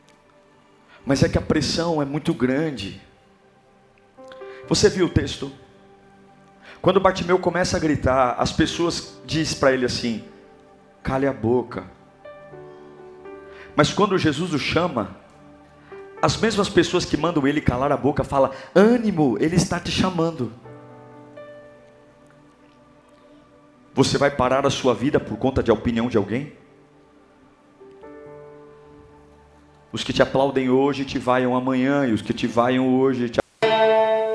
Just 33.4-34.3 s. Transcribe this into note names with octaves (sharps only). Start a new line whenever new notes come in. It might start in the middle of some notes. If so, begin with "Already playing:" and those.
A3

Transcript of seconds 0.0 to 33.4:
mas é que a pressão é muito grande. Você viu o texto? Quando Bartimeu começa a gritar, as pessoas dizem para ele assim: cale a boca. Mas quando Jesus o chama, as mesmas pessoas que mandam ele calar a boca falam: ânimo, ele está te chamando. Você vai parar a sua vida por conta de opinião de alguém? Os que te aplaudem hoje te vaiam amanhã, e os que te vaiam hoje te